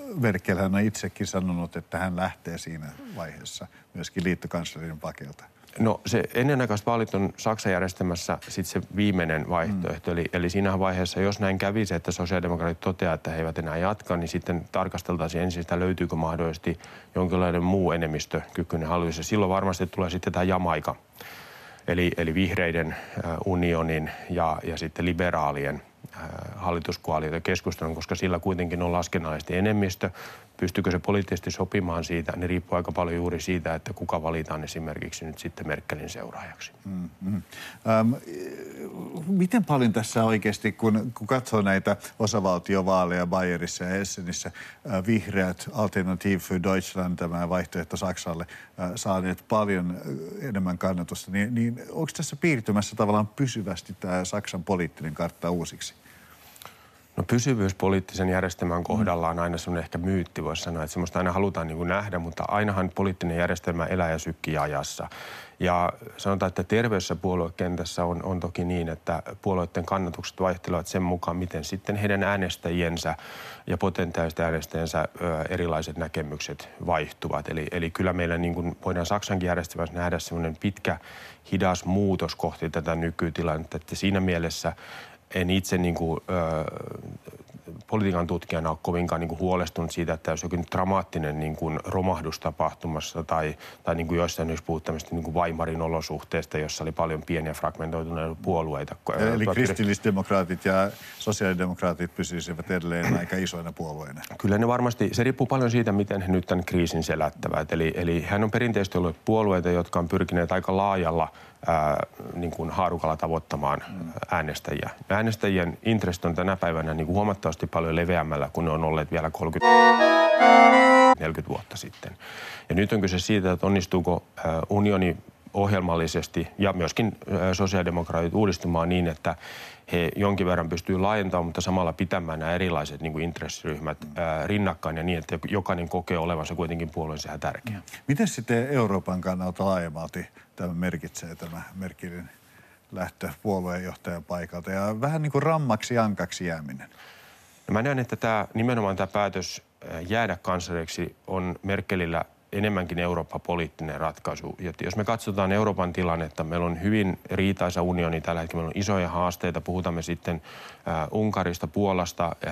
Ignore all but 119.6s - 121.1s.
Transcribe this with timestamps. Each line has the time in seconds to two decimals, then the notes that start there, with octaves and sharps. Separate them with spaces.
119.61 A#3 F#4 B4 A#5
119.99 E4 D#5 G#5
120.40 A#3 C4 F5 F#5
120.71 C4 B5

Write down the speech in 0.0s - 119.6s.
Merkel on itsekin sanonut, että hän lähtee siinä vaiheessa myöskin liittokanslerin pakelta. No se ennenaikaiset vaalit on Saksan järjestämässä sitten se viimeinen vaihtoehto. Mm. Eli, eli siinä vaiheessa, jos näin kävisi, että sosiaalidemokraatit toteaa, että he eivät enää jatka, niin sitten tarkasteltaisiin ensin sitä, löytyykö mahdollisesti jonkinlainen muu enemmistökykyinen hallitus. Ja silloin varmasti tulee sitten tämä Jamaika, eli, eli vihreiden unionin ja, ja sitten liberaalien hallituskoaliota keskustelun, koska sillä kuitenkin on laskennallisesti enemmistö. Pystyykö se poliittisesti sopimaan siitä, ne riippuu aika paljon juuri siitä, että kuka valitaan esimerkiksi nyt sitten Merkelin seuraajaksi. Mm, mm. Ähm, miten paljon tässä oikeasti, kun, kun katsoo näitä osavaltiovaaleja Bayerissa ja Essenissä, äh, vihreät Alternative für Deutschland, tämä vaihtoehto Saksalle, äh, saaneet paljon äh, enemmän kannatusta, niin, niin onko tässä piirtymässä tavallaan pysyvästi tämä Saksan poliittinen kartta uusiksi? No pysyvyys poliittisen järjestelmän kohdalla on aina semmoinen ehkä myytti, voisi sanoa, että semmoista aina halutaan niin kuin nähdä, mutta ainahan poliittinen järjestelmä elää ja sykkii ajassa. Ja sanotaan, että terveessä puoluekentässä on, on toki niin, että puolueiden kannatukset vaihtelevat sen mukaan, miten sitten heidän äänestäjiensä ja potentiaaliset äänestäjensä erilaiset näkemykset vaihtuvat. Eli, eli kyllä meillä niin kuin voidaan Saksankin järjestelmässä nähdä semmoinen pitkä, hidas muutos kohti tätä nykytilannetta, että siinä mielessä en itse niin kuin, ö, politiikan tutkijana ole kovinkaan niin kuin huolestunut siitä, että jos jokin dramaattinen niin kuin romahdus tapahtumassa tai, tai niin kuin joissain jos puhut tämmöistä niin kuin Weimarin olosuhteista, jossa oli paljon pieniä fragmentoituneita puolueita. Eli kristillisdemokraatit ja sosiaalidemokraatit pysyisivät edelleen aika isoina puolueina. Kyllä ne varmasti, se riippuu paljon siitä, miten he nyt tämän kriisin selättävät. Eli, eli hän on perinteisesti ollut puolueita, jotka on pyrkineet aika laajalla ää, niin kuin haarukalla tavoittamaan mm. äänestäjiä. Äänestäjien intressit on tänä päivänä niin kuin huomattavasti paljon leveämmällä kuin ne on olleet vielä